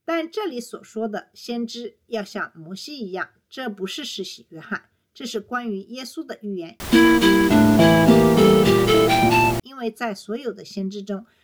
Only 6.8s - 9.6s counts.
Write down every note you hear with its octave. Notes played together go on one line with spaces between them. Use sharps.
A#3 E4
G3 E4
A2 D4
E3 E4
A#3 G4
G3 A4
A#2 G4
A4
E4
G5
A#2
A5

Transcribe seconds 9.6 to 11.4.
因为在所有的先知中，